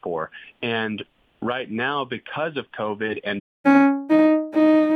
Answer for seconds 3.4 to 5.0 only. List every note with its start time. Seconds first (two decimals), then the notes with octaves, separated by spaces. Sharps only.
3.66 C#4
4.10 D#4
4.54 D#4